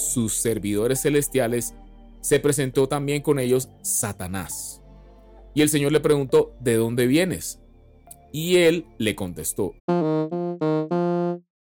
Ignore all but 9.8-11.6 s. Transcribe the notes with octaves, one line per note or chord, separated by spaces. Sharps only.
F3
D#3
F3
D#3
F3